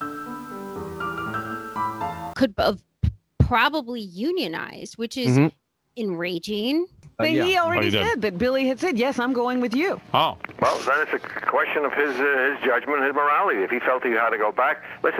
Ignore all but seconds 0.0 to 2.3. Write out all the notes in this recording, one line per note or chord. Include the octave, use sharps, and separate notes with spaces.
D3 E6 G6
B3
G3
E2
E3 D6 F6
D6 F6
A2
E6 G6
A3
A2 B5 D6
E2 F5 A5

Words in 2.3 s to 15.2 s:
could have probably unionized, which is Mhm. enraging. But yeah. he already Oh, he did. said that Billy had said, "Yes, I'm going with you." Oh. Well, then it's a question of his uh, his judgment, his morality. If he felt he had to go back, listen.